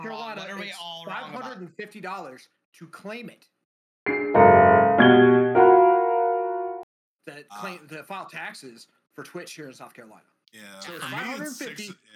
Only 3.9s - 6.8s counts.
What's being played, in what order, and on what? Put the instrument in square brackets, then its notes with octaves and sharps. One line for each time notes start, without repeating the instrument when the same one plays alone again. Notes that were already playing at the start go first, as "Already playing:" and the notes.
[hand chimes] D4 G#4 [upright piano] C7
[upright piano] F#1 G#2 [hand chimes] A4 F5 A#5
[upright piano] B2 G#6 G7 [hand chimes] G4 F#5 F6
[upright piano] F4 F#4 A#4 [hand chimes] F5 F#5 B5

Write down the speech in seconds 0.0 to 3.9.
Carolina, What are we it's all wrong five about? hundred and fifty dollars to claim it.